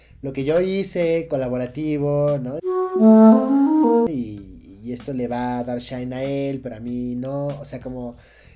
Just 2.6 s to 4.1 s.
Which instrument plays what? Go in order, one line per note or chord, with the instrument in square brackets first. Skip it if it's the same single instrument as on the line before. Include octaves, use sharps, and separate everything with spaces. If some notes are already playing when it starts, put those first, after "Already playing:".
[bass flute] F#4
A3
C4
C#4
D#4
A#3